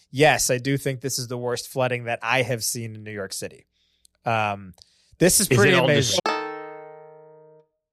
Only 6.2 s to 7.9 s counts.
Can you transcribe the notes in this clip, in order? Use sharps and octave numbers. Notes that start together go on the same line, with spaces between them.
D#3 A4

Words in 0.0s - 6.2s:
Yes, I do think this is the worst flooding that I have seen in New York City. Um, This is Is pretty it all amazing.